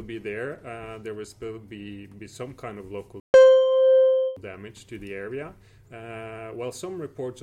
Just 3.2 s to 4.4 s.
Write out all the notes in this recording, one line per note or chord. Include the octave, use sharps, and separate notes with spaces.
C5